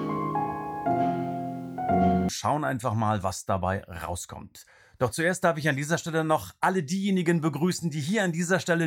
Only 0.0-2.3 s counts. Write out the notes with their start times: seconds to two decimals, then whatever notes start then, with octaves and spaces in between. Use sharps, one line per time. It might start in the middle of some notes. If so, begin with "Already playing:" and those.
Already playing: D#3 G#3 C#4 F4 C#6
0.09 C6
0.35 G#5
0.86 C3 F3 C4 F4 F5
1.78 F#5
1.89 F2 C#3 F#3 A#3 F5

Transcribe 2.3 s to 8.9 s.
schauen einfach mal, was dabei rauskommt. Doch zuerst darf ich an dieser Stelle noch alle diejenigen begrüßen, die hier an dieser Stelle